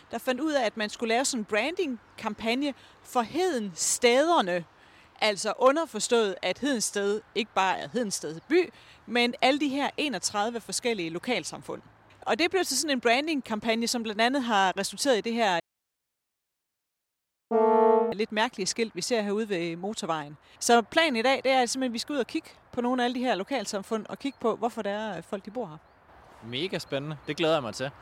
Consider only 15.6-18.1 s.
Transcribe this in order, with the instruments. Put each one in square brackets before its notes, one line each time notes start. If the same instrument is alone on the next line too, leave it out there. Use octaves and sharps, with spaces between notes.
[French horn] A3 [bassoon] A#3